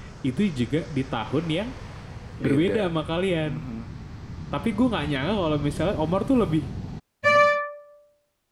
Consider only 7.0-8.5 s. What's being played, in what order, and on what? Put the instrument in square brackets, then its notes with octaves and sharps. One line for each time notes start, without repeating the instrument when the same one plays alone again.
[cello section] D5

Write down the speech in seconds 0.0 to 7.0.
itu juga di tahun yang berbeda Beda. sama kalian tapi gue nggak nyangka kalau misalnya Omar tuh lebih